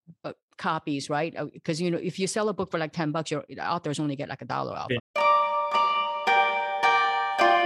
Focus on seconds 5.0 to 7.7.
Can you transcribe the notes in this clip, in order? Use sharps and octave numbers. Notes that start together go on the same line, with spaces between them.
D5 A#5 D6
D5 A#5 D6
A#4 D5 G5
A#4 D5 G5
F4 D5 G5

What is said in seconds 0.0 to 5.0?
uh, copies, right? Because, you know, if you sell a book for like 10 bucks, your authors only get like a dollar off Yeah.